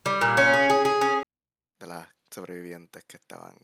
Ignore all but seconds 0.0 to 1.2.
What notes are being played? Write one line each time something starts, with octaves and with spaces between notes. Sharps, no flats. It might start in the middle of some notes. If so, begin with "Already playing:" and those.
G3
A#2
C#4
G#4
G#4
G#4
C#4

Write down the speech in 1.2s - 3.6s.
de las sobrevivientes que estaban